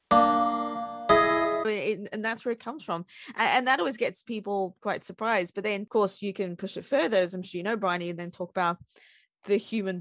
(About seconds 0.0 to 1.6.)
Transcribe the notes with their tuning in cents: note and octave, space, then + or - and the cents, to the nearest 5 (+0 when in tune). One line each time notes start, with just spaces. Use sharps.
A#3 +0 D4 +10
E4 +10 G#4 +10 D#5 +0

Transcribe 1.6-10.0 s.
it, and that's where it comes from and, and, that always gets people quite surprised but then of course you can push it further as i'm sure you know bryony and then talk about the human